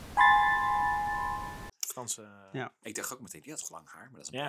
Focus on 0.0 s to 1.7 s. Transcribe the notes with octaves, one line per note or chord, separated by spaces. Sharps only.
G#5 B5 C6 A6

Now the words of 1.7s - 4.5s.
Franse... Ja. Ik dacht ook meteen, die had lang haar, maar dat is een Ja.